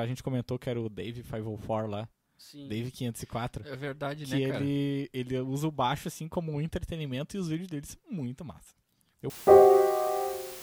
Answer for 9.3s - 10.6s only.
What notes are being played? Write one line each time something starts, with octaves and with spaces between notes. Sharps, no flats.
F#4 G4 C5 D#5